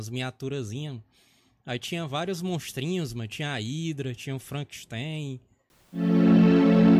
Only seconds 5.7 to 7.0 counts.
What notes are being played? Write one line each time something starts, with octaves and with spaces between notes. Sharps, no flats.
F3 A3 C#4 A4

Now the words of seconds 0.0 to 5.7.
umas miniaturazinhas. Aí tinha vários monstrinhos, mano. Tinha a Hydra, tinha o Frankenstein,